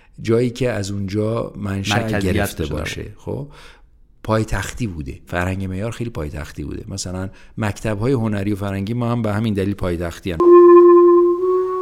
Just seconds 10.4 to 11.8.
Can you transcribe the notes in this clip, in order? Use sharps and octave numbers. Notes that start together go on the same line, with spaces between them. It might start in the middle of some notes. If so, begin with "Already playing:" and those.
Already playing: F4
F#4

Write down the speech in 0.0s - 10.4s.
جایی که از اونجا منشأ گرفته باشه. خب؟ پایتختی بوده. فرهنگ معیار خیلی پایتختی بوده. مثلا مکتب های هنری و فرهنگی ما هم به همین دلیل پایتختی هن.